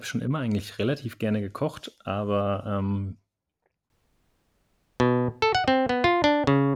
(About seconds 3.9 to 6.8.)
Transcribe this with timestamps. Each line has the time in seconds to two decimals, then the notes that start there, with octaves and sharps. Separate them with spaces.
5.00 B2
5.42 A4
5.55 F#5
5.68 C4
5.89 B3
6.04 F4
6.24 D4
6.47 C#3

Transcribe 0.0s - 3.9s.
schon immer eigentlich relativ gerne gekocht, aber ähm,